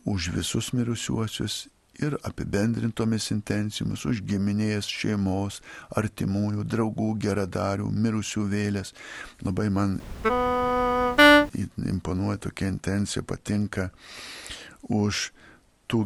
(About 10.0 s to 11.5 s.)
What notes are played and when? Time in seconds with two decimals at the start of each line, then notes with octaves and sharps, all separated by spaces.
10.25 A3
10.29 B3
11.18 D4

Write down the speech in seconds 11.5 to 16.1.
imponuoja tokia intencija, patinka už tų